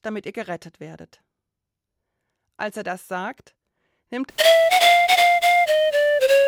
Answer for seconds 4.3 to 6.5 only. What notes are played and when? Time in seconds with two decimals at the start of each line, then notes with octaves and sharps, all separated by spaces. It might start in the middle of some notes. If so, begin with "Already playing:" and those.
4.39 D#5
4.43 E5
4.71 F#5
4.80 F5
5.08 F#5
5.17 F5
5.42 F5
5.67 D#5
5.92 D5
6.20 C5
6.28 C#5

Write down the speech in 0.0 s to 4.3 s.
damit ihr gerettet werdet. Als er das sagt, nimmt